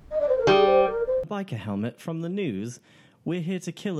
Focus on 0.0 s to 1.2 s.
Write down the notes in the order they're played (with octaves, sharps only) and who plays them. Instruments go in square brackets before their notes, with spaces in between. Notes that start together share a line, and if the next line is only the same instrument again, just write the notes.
[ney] D#5
D5
C5
A#4
[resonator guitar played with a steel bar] G3 [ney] G#4
[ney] C5
A#4
C5